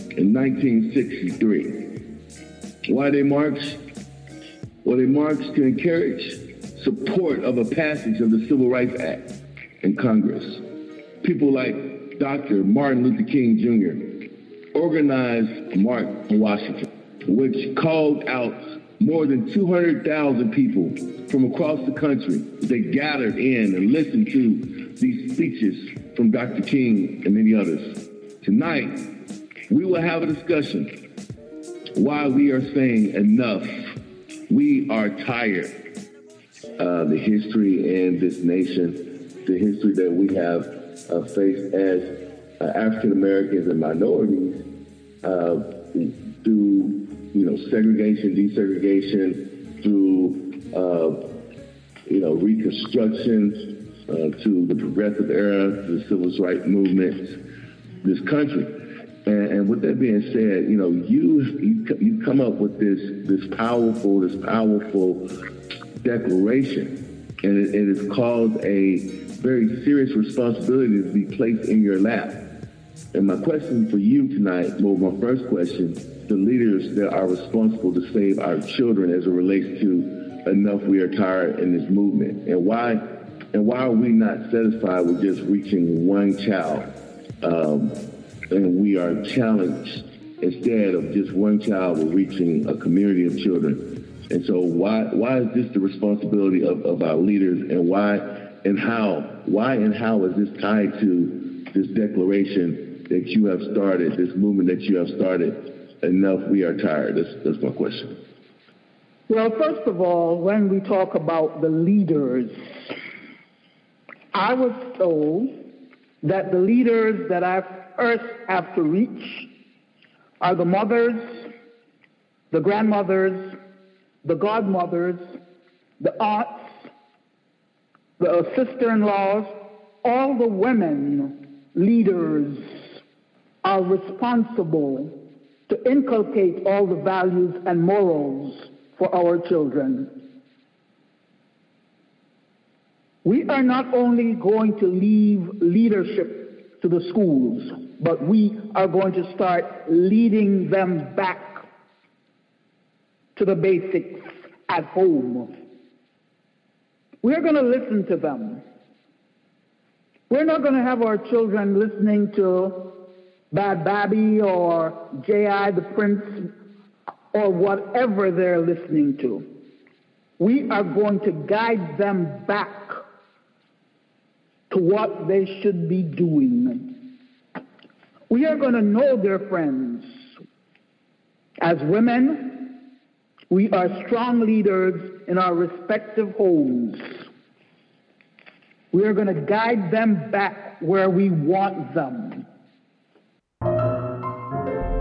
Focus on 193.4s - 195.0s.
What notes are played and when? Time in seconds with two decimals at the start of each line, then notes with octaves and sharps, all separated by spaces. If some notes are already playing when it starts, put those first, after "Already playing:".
193.61 A#1 A#2 D#5
193.79 B2 E6
194.23 C6
194.51 F#2 C#3
194.67 A4 C5
194.81 D#1